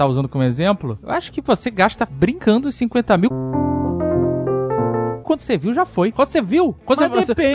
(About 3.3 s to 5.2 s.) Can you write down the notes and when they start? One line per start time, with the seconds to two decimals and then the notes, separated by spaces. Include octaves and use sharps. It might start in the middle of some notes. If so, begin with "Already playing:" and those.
Already playing: C3
3.53 F2 D4
3.84 F3
4.00 D#4
4.11 C3 F4
4.22 D#4
4.47 C4 G4
4.70 A4
4.78 A#2
4.94 A4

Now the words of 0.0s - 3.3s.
tá usando como exemplo. Eu acho que você gasta brincando os 50 mil.